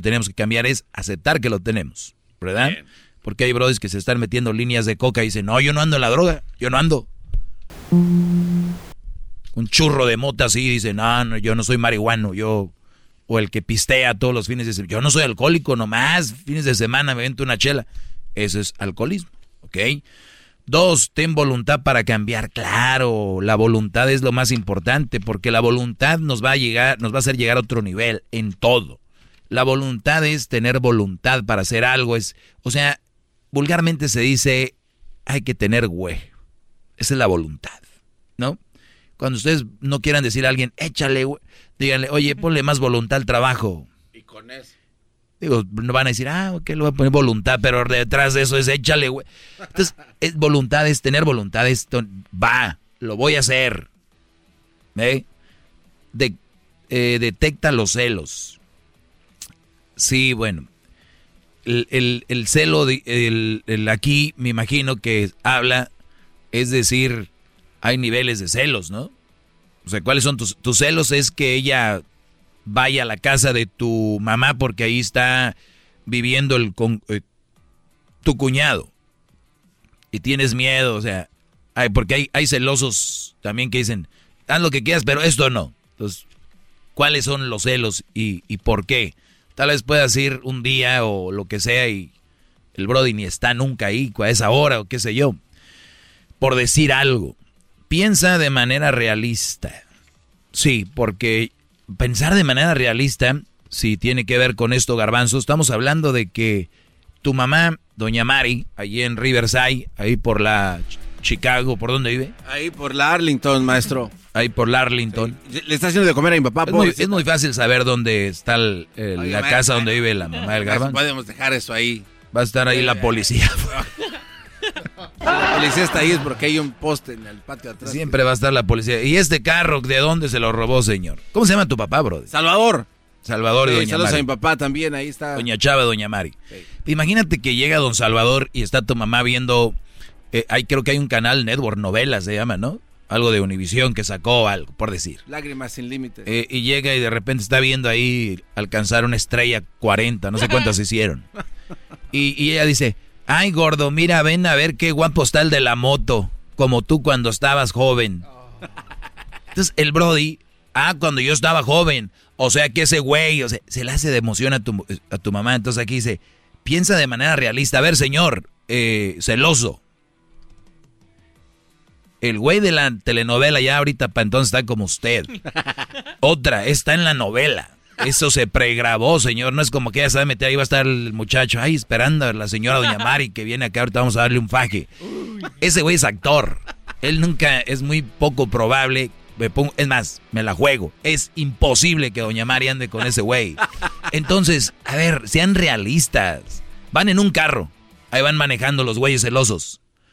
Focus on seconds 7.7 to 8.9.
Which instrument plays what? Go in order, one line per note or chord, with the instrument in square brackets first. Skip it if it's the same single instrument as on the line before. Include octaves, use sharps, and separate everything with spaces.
[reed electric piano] F3